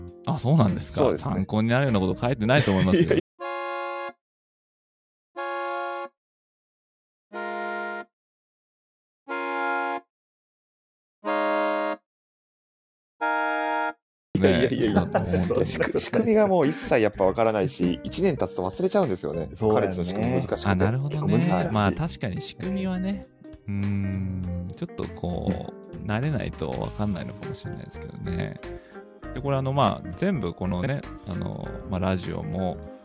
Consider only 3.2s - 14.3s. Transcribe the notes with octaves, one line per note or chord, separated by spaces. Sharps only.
F4 C#5 F5 G#5
F4 C#5 F5 G#5
G#3 F4 A#4 F5
C#4 F4 A#4 F5 G#5
G#3 D#4 C#5 F5
D#4 A#4 F5 G#5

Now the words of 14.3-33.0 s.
いやいやいや 仕組仕組みがもう一切やっぱわからないし、1年経つと忘れちゃうんですよね。そうねカレッジの仕組み難しくて。あ、なるほどね難し。いまあ確かに仕組みはね、うーん、ちょっとこう、慣れないとわかんないのかもしれないですけどね。で、これあの、まあ、全部このね、あの、まあ、ラジオも、